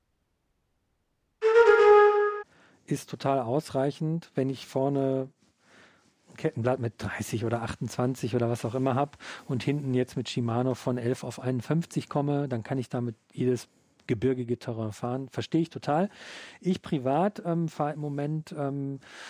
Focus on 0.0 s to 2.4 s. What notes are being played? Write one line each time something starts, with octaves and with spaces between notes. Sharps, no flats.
A4
A#4
G#4
G#4